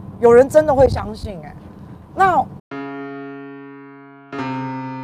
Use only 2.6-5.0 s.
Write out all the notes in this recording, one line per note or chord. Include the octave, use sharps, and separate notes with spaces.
C#3
C#3
C3